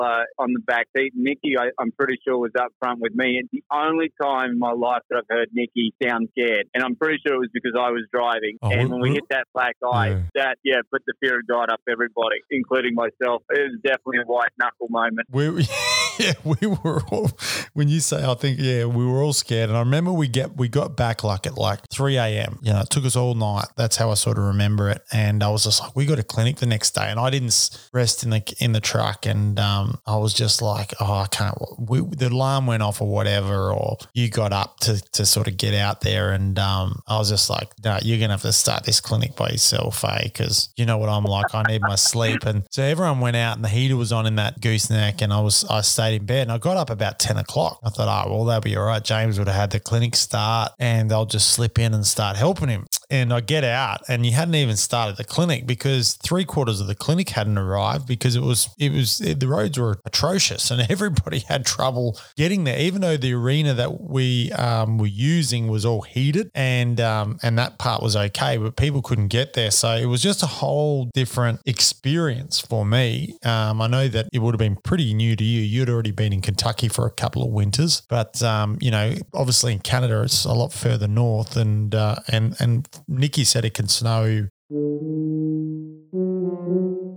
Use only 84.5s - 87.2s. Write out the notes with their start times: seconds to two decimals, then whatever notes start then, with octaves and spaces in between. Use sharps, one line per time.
84.71 D3
85.00 D#3
86.13 F#3
86.41 F3
86.69 F#3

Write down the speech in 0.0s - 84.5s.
uh, on the back seat Nikki I, I'm pretty sure was up front with me and the only time in my life that I've heard Nikki sound scared. And I'm pretty sure it was because I was driving. Oh, and when we hit that black eye, yeah. that, yeah, put the fear of God up everybody, including myself. It was definitely a white knuckle moment. We, yeah, we were all, when you say, I think, yeah, we were all scared. And I remember we get, we got back like at like 3 a.m. You know, it took us all night. That's how I sort of remember it. And I was just like, we got a clinic the next day. And I didn't rest in the, in the truck. And um, I was just like, oh, I can't, we, the alarm went off or whatever, or you got up to, to sort of get out there. And um, I was just like, no, you're going to have to start this clinic by yourself, eh? Because you know what I'm like. I need my sleep. And so everyone went out and the heater was on in that gooseneck. And I was, I stayed in bed and I got up about 10 o'clock. I thought, oh, well, that'll be all right. James would have had the clinic start and I'll just slip in and start helping him. And I get out and you hadn't even started the clinic because three quarters of the clinic hadn't arrived because it was, it was, the roads were atrocious and everybody had trouble getting there, even though the arena that we um, were using was all heated and, um, and that part was okay, but people couldn't get there. So it was just a whole different experience for me. Um, I know that it would have been pretty new to you. You'd already been in Kentucky for a couple of winters, but um, you know, obviously in Canada it's a lot further north, and uh, and and Nikki said it can snow,